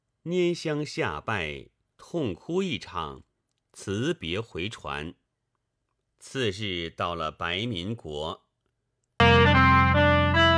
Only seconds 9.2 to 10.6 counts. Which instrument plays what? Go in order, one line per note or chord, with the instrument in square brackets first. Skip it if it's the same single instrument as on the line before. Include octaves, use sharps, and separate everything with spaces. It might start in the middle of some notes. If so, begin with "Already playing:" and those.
Already playing: [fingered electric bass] F2 C3 G3 [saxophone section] A#3
[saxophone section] D4
C4
D4
E4